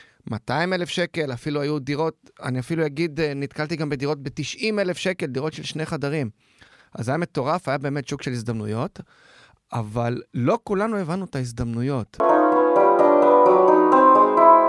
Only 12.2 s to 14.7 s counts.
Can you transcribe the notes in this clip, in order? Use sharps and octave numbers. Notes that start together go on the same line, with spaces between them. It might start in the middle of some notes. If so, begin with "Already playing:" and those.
Already playing: A3 B3 C#4 F4 F#5 G#5
D#4
B3
G3
D4 D#5
B3
F#3
D#4
C4
G#3
E4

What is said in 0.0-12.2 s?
200 אלף שקל, אפילו היו דירות, אני אפילו אגיד, אה, נתקלתי גם בדירות ב-90 אלף שקל, דירות של שני חדרים. אז היה מטורף, היה באמת שוק של הזדמנויות, אבל לא כולנו הבנו את ההזדמנויות.